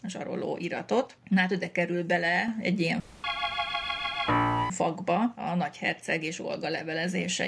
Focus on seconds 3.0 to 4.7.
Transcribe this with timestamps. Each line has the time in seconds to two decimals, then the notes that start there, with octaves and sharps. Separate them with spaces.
3.24 F5 G#5 C#6
4.28 A#1 B5